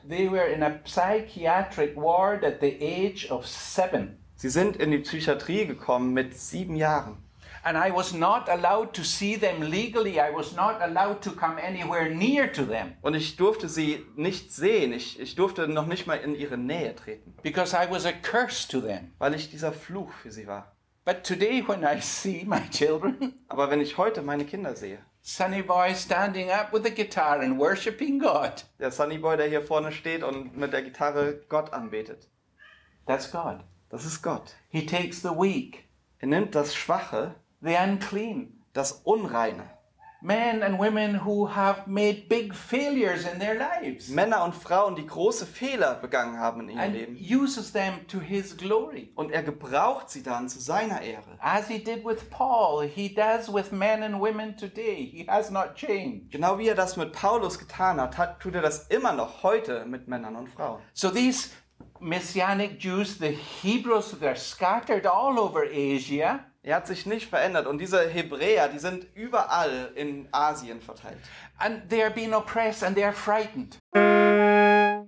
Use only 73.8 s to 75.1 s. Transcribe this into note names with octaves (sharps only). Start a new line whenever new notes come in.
G#3 F4
G#5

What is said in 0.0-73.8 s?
They were in a psychiatric ward at the age of seven. Sie sind in die Psychiatrie gekommen mit sieben Jahren. And I was not allowed to see them legally. I was not allowed to come anywhere near to them Und ich durfte sie nicht sehen. Ich, ich durfte noch nicht mal in ihre Nähe treten, because I was a curse to them. weil ich dieser Fluch für sie war. But today, when I see my children, Aber wenn ich heute meine Kinder sehe, Sonny Boy standing up with a guitar and worshiping God, der Sunny Boy, der hier vorne steht und mit der Gitarre Gott anbetet, that's God. das ist Gott. He takes the weak, Er nimmt das Schwache, the unclean, das Unreine, men and women who have made big failures in their lives, Männer und Frauen, die große Fehler begangen haben in ihrem and Leben. uses them to His glory. Und er gebraucht sie dann zu seiner Ehre. As He did with Paul, He does with men and women today. He has not changed. Genau wie er das mit Paulus getan hat, hat tut er das immer noch heute mit Männern und Frauen. So these Messianic Jews, the Hebrews, they're scattered all over Asia. Er hat sich nicht verändert und diese Hebräer, die sind überall in Asien verteilt. And they are being oppressed and they are frightened.